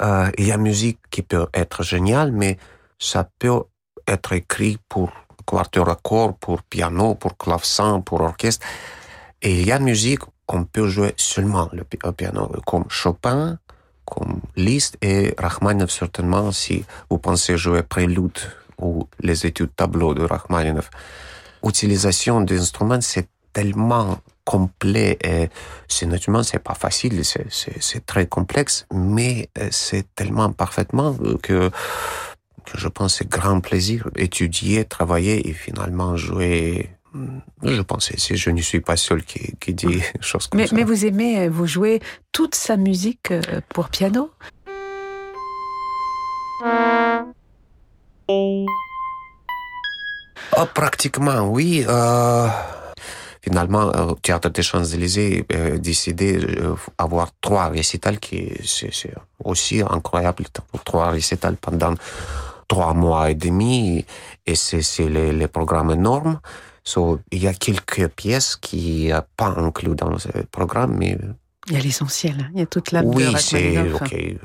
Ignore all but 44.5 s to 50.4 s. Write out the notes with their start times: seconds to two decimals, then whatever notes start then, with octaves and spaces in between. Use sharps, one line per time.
44.66 G4
45.36 C6
46.63 A#3 B3 E4
48.29 G3
48.68 C6
49.49 B5
49.84 G#6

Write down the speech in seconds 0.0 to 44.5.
Euh, il y a musique qui peut être géniale, mais ça peut être écrit pour quatuor à pour piano, pour clavecin, pour orchestre. Et il y a une musique qu'on peut jouer seulement le piano, comme Chopin, comme Liszt et Rachmaninoff certainement, si vous pensez jouer Prélude ou les études tableaux de Rachmaninoff. Utilisation d'instruments, c'est tellement complet et c'est naturellement c'est pas facile, c'est très complexe, mais euh, c'est tellement parfaitement que je pense c'est grand plaisir étudier, travailler et finalement jouer. Je pense si je ne suis pas seul qui, qui dit choses comme mais, ça. Mais vous aimez, vous jouez toute sa musique euh, pour piano?